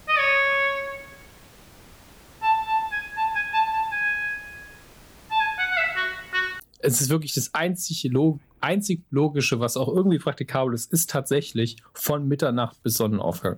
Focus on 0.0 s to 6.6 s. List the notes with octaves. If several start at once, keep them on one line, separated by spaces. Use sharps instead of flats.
D#5
C#5
A5
A5
G#5
A5
G#5
A5
A5
G#5
A5
G#5
F#5
F#5
E5
F#4
F#4